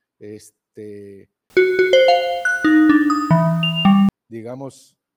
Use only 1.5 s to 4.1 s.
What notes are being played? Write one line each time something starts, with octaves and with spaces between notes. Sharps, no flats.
F#4
F#4
C5
F5
F#6
D#4
D4
D#6
E3
F7
G3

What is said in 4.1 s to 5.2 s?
digamos,